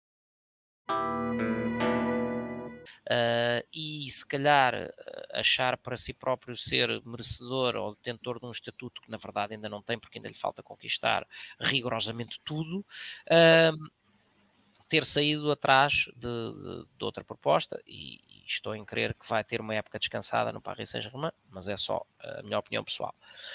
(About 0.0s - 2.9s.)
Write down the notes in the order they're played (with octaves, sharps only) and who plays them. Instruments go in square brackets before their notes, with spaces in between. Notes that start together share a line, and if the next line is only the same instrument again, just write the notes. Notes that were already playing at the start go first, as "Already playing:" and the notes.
[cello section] D#2 A#2 B4 [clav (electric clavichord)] E4 G4
[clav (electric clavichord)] A2
B2 E3 D4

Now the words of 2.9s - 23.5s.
uh, e se calhar achar para si próprio ser merecedor ou detentor de um estatuto que na verdade ainda não tem porque ainda lhe falta conquistar rigorosamente tudo, uh, ter saído atrás de, de, de outra proposta e, e, estou em crer que vai ter uma época descansada no Paris Saint-Germain, mas é só a minha opinião pessoal.